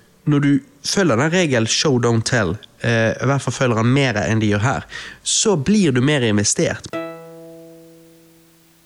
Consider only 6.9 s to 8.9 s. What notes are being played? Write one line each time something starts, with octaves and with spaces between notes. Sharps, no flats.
E3 E5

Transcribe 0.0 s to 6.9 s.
når du følger den regelen show, don't tell, eh, i hvert fall følger han mer enn de gjør her, så blir du mer investert.